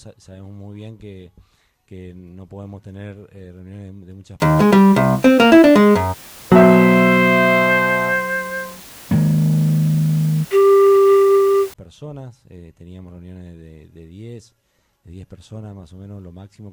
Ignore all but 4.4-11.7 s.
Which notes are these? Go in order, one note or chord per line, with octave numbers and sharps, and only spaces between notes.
D#2
G#3
G3
C2
C4
A#3
E4
D4
G#3
F#2
B2 F#3 C5 E5
D#3 F3 G#3 A#3
G4